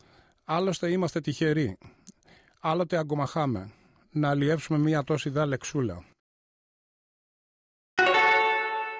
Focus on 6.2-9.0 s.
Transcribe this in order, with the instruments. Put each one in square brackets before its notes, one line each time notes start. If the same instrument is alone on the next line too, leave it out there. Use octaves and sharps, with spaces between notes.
[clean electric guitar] F#4
C#5
A4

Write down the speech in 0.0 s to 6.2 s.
Άλλωστε είμαστε τυχεροί. Άλλοτε αγκομαχάμε. Να αλλιεύσουμε μία τόση δά λεξούλα.